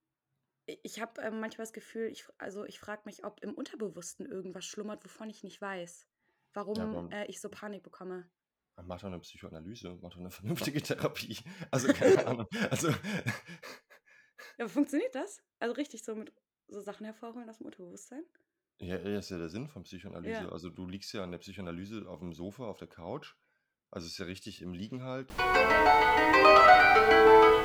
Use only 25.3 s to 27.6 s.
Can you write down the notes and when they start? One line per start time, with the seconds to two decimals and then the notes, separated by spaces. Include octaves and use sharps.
25.38 F#4 B4
25.54 A3 C5
25.70 D#4 E5
25.86 A4 F#5
26.01 B3
26.17 D#4
26.33 G4 C5
26.44 B3 D#5
26.56 E5
26.64 D#4 F#5
26.79 G4 G5
26.95 A3
27.11 E4
27.27 A4
27.42 B3